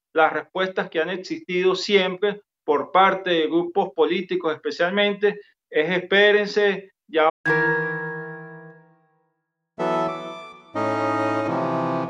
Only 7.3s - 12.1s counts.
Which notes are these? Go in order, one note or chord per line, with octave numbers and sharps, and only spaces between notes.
D#3 E3 A#4 G#6
E3 F#3 B3 A4 E5
D6
A2 C#4 D#4 D#5
C3 E3 F3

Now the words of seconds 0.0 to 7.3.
Las respuestas que han existido siempre por parte de grupos políticos especialmente es espérense, ya